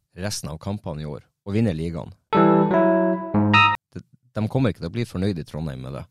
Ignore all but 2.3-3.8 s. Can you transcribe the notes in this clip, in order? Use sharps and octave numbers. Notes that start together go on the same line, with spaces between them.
E3 G3 A4
F#3 E4
G#2
A#5 D#6 E6